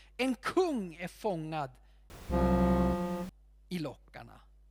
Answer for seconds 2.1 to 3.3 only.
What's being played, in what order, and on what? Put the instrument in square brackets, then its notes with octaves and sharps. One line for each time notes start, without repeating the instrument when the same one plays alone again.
[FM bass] C2 [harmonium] F3 [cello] F#3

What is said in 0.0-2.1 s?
En kung är fångad